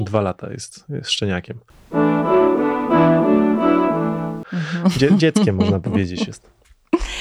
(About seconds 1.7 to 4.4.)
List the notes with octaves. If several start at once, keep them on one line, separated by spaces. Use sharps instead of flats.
E3 A3 D4
F#3 A3 D4 E4
D3 B3 D4
E3 B3 D4 E4
F#3 A3 D4
F#3 B3 D4 E4
E3 A3 D4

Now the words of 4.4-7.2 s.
Mhm. Dzie dzieckiem można powiedzieć jest.